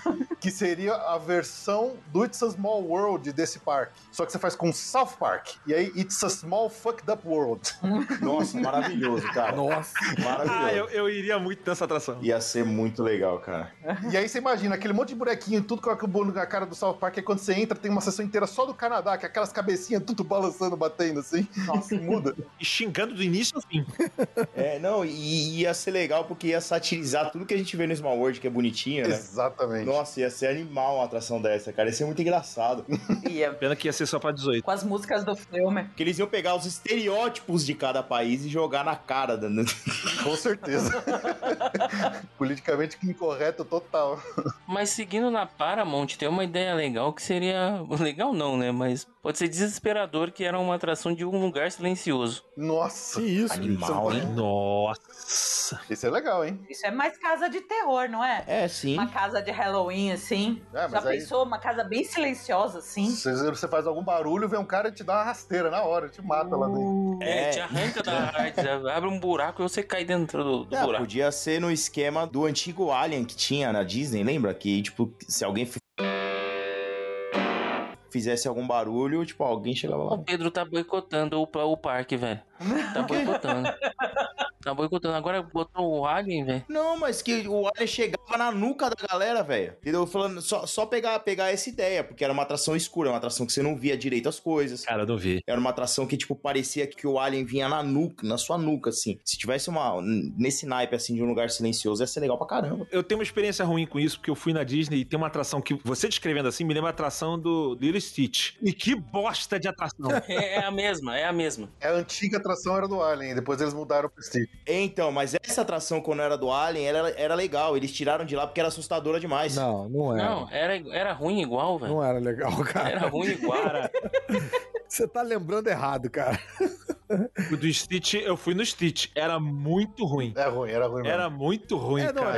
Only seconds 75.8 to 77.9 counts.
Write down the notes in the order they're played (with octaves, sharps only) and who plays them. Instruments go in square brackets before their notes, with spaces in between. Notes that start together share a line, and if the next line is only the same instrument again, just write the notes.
[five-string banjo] G3 [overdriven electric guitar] B4 D5
[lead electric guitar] F#2 A#2 [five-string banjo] G3 C#4 D4